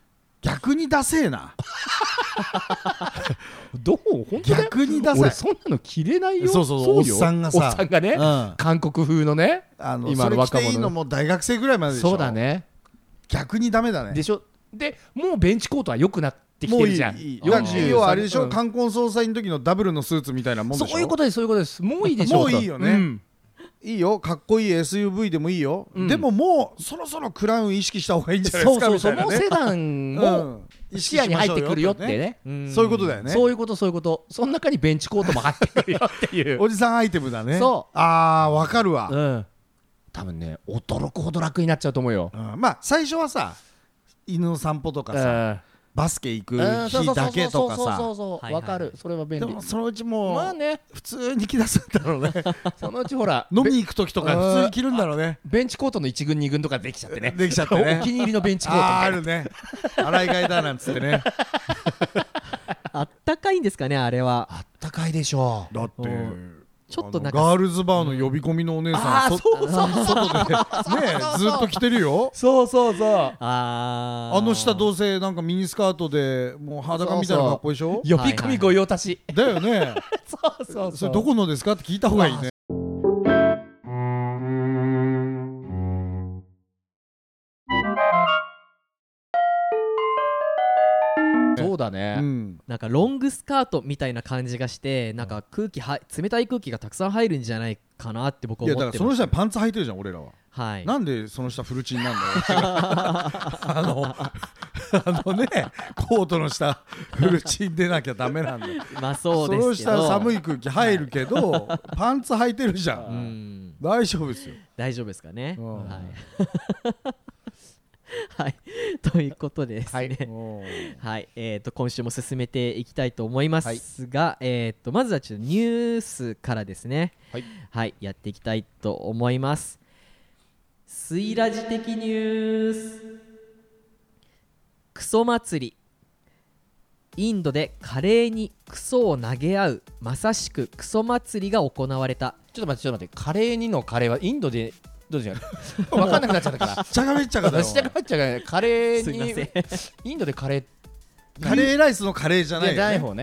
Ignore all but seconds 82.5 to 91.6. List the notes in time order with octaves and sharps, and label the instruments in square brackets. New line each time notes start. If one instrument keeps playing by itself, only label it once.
[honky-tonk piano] F1
G3 G#4
[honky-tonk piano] F#2 C#3 F#3 [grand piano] A3 E4 G6
[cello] B2
C3
F#2
[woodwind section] C2 A#2 C4 B5
G#3 A#3 G4
C#5 D#5 E5 G5 G#5 C6
F3 E5 F5 C6
D#5 C#6 D#6 F6
[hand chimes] F5
A4
C6
D5
D#5
F#5
D#5
A5
D#4
B3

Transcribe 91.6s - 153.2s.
あそうだね。うん。なんかロングスカートみたいな感じがしてなんか空気は冷たい空気がたくさん入るんじゃないかなって僕いやだからそのは思ってます下にパンツ履いてるじゃん俺らは。はい。なんでその下フルチンなんだよあのあのねコートの下フルチン出なきゃダメなんだよ。まあそうですけど。の下寒い空気入るけどパンツ履いてるじゃん、うん。大丈夫ですよ。大丈夫ですかね、うん。はい。はい。ということでですね、おーはい、えー、と今週も進めていきたいと思いますが、えー、とまずはちょっとニュースからですね、はい。やっていきたいと思います。スイラジ的ニュースクソ祭り。インドで華麗にクソを投げ合うまさしくクソ祭りが行われた。ちょっと待ってちょっと待って。カレーにのカレーはインドでどうじゃ分かんなくなっちゃったから。しっちゃかめっちゃかだよ下が入っちゃうからカレーにインドでカレーカレーライスのカレーじゃないよね。